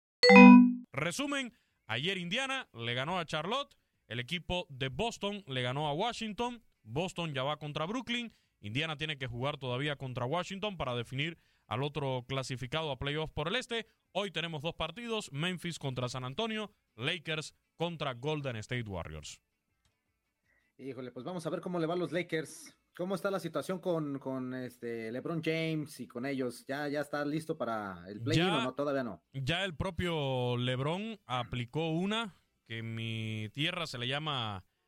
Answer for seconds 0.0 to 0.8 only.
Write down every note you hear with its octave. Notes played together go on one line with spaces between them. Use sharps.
B4
G3
B3